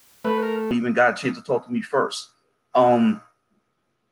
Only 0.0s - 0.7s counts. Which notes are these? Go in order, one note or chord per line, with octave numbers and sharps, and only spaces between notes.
A3 B4
A#4